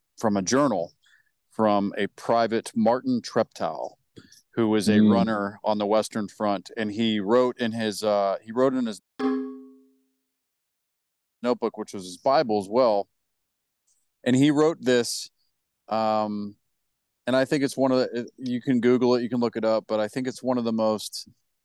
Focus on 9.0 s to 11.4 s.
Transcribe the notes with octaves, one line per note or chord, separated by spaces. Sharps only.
C4 G#4 C#6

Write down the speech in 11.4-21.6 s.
notebook, which was his Bible as well, and he wrote this. Um, and I think it's one of the you can Google it, you can look it up, but I think it's one of the most